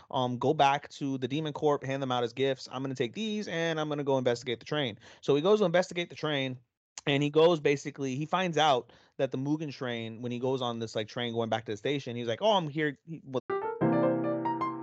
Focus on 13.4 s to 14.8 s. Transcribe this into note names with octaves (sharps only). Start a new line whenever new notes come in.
G4
A4
A#4
C3 E3 A#3 C5
D5
C5
D5
A#5
C6